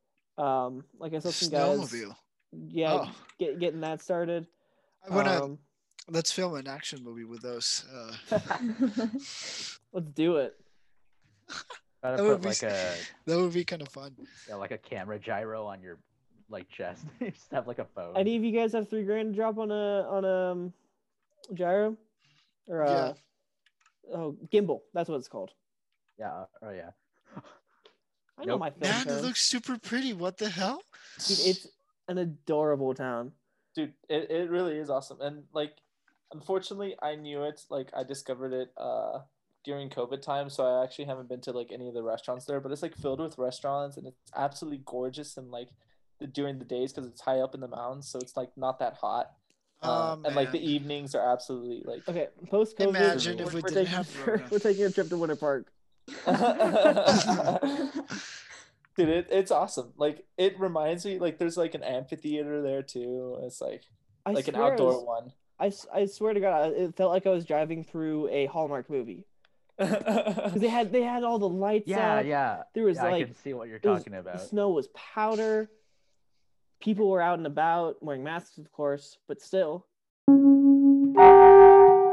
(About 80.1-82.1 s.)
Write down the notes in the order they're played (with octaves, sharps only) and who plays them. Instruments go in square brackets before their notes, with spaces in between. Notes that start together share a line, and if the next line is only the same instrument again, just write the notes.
[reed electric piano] C#4
[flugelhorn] G4 [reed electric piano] F#5 A#5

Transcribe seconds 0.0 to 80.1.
Um, like I saw some guys, Snowmobile. yeah, Oh. get, getting that started. I wanna Um, let's film an action movie with those. Uh, let's do it. Gotta That would put be like s- a that would be kind of fun. yeah, like a camera gyro on your like chest. you just have like a phone. Any of you guys have three grand to drop on a on a um, gyro or uh, oh gimbal? That's what it's called. Yeah. Oh yeah. I know Nope. my film Man, it looks super pretty. What the hell? Dude, it's an adorable town. Dude, it, it really is awesome. And like unfortunately I knew it, like I discovered it uh during COVID time, so I actually haven't been to like any of the restaurants there, but it's like filled with restaurants and it's absolutely gorgeous and like the, during the days because it's high up in the mountains, so it's like not that hot. Oh, Um, and like the evenings are absolutely like Okay, post COVID. Imagine we're, if we we're didn't taking, have we're, taking a trip to Winter Park. Dude, it, it's awesome. Like it reminds me, like there's like an amphitheater there too. It's like I like an outdoor was- one. I swear to God, it felt like I was driving through a Hallmark movie because they had they had all the lights out. Yeah, up. yeah. There was yeah, I can see what you're it was- talking the about. snow was powder. People were out and about wearing masks, of course, but still,